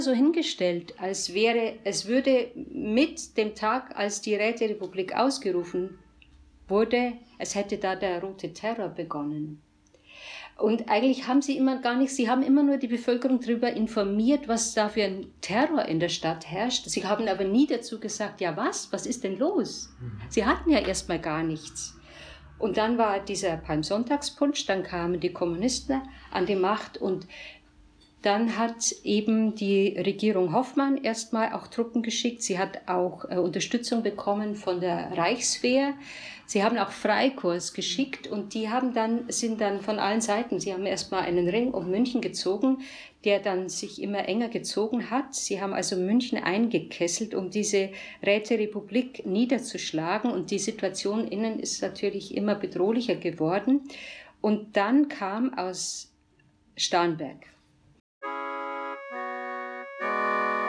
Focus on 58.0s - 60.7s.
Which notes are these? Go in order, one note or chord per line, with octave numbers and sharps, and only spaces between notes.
C#4 E4 G#4 C#5
B3 F#4
G#3 B3 F#4 D5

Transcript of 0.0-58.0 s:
so hingestellt, als wäre, es würde mit dem Tag, als die Räterepublik ausgerufen wurde, es hätte da der rote Terror begonnen. Und eigentlich haben sie immer gar nicht, sie haben immer nur die Bevölkerung darüber informiert, was da für ein Terror in der Stadt herrscht. Sie haben aber nie dazu gesagt, ja was, was ist denn los? Mhm. Sie hatten ja erstmal gar nichts. Und dann war dieser Palmsonntagspunsch, dann kamen die Kommunisten an die Macht und dann hat eben die Regierung Hoffmann erstmal auch Truppen geschickt. Sie hat auch äh, Unterstützung bekommen von der Reichswehr. Sie haben auch Freikorps geschickt und die haben dann, sind dann von allen Seiten, sie haben erstmal einen Ring um München gezogen, der dann sich immer enger gezogen hat. Sie haben also München eingekesselt, um diese Räterepublik niederzuschlagen und die Situation innen ist natürlich immer bedrohlicher geworden. Und dann kam aus Starnberg